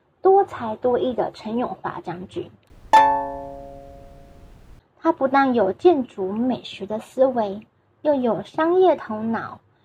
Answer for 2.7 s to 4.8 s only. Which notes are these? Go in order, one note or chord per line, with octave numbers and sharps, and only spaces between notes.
C#3 A5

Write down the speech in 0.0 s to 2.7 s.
多才多艺的陈永华将军。